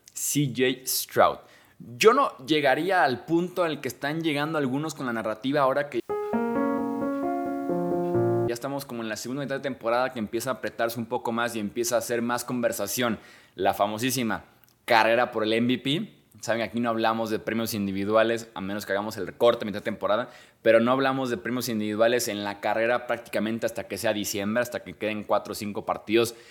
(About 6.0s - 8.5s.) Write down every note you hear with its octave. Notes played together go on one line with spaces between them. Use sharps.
G#4
A#3
C#4
C#4
C#4
F4
C#4
F3
F3
A#2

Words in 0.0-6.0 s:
CJ Stroud. Yo no llegaría al punto al que están llegando algunos con la narrativa ahora que